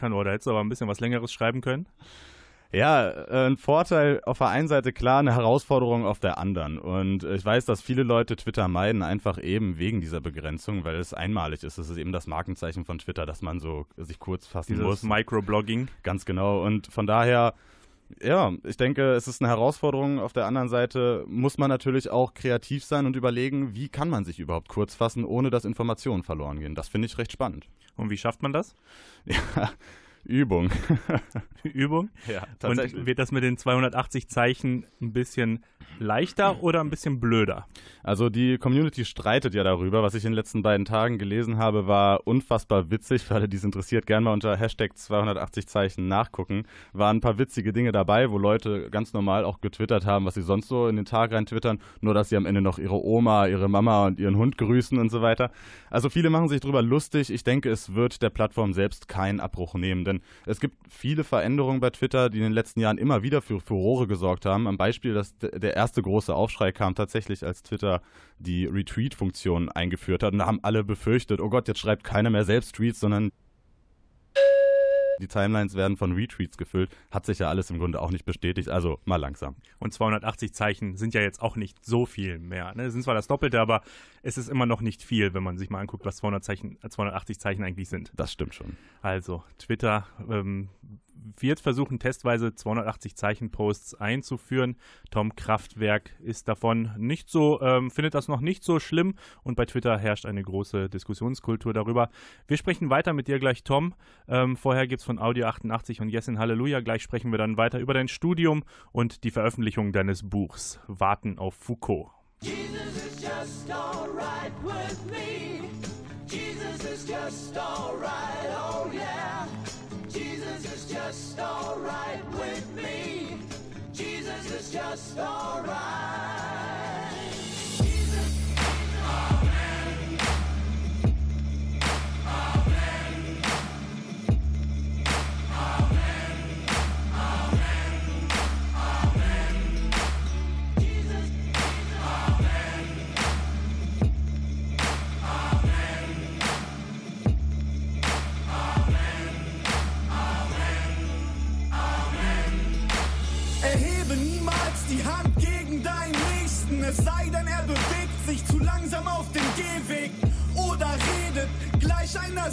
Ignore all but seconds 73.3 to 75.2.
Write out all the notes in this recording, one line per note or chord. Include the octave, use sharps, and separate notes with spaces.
C#5